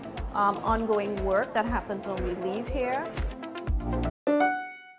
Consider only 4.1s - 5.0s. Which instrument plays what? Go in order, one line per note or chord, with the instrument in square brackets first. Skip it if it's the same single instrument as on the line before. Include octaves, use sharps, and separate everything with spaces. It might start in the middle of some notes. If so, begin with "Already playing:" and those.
[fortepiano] D4
F#5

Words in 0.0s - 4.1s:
um, ongoing work that happens when we leave here.